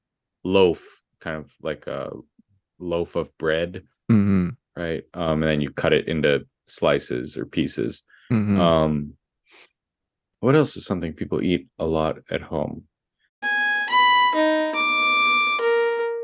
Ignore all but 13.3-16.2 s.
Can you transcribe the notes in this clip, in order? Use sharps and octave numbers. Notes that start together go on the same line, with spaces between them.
G#5
B5
D#4
D6
A#4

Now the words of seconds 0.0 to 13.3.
loaf, kind of like a loaf of bread, mm, right? Um, and then you cut it into slices or pieces. mm, Um, what else is something people eat a lot at home?